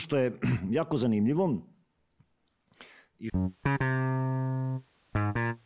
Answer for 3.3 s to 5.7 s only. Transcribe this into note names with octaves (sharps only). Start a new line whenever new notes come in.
F#2
C#3
C3
G#2
A#2